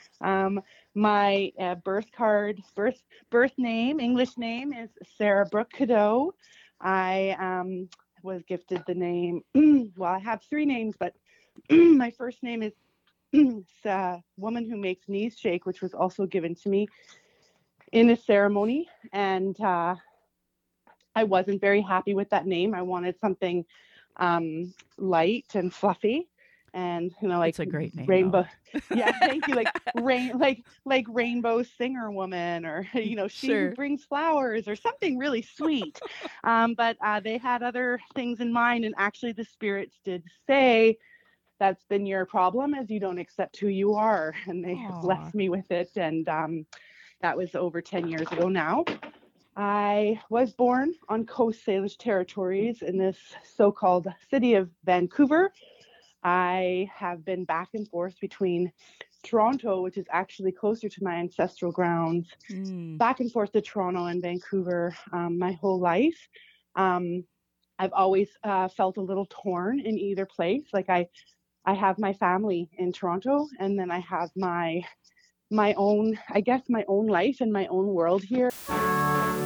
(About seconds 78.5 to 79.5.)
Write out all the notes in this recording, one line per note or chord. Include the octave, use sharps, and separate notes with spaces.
D2 D3 F#3 A3 D4 A4 C#5
D2 D3 F#3 A3 D4